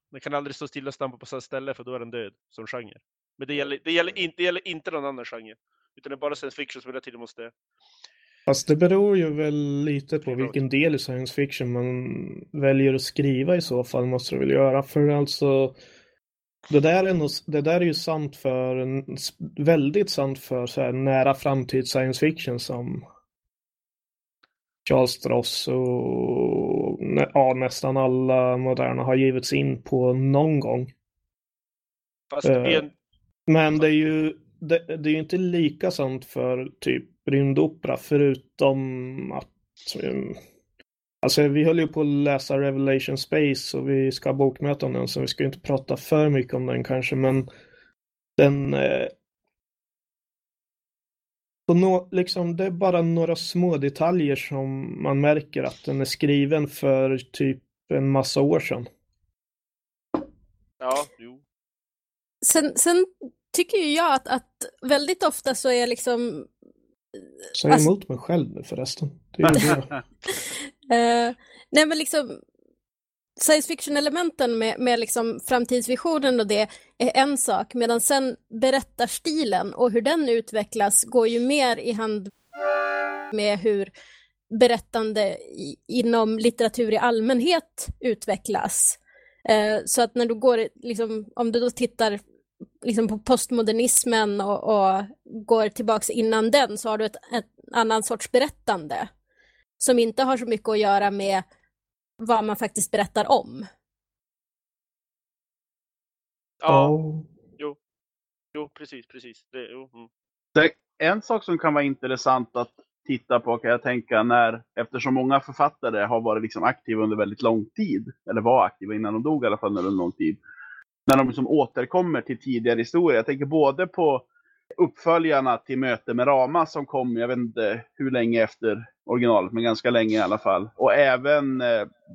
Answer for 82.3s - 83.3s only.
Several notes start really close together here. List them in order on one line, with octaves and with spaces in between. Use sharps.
F5 D4 G4 D5 G#5